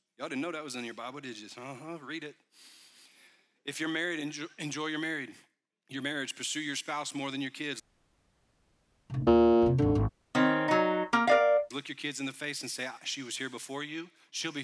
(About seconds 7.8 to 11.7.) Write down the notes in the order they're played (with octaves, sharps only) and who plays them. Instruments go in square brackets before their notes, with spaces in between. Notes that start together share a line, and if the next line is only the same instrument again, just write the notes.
[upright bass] D1 C3
[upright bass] D#2 F4 [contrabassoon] A#2
[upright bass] F2 C3
[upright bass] G#1 D#2 [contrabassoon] D3
[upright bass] G#1
[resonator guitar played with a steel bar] D#3 C4 C#4
F#3 D#4
A#3 A#4
A#4 D5 F5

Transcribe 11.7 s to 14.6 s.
Look your kids in the face and say, She was here before you, she'll be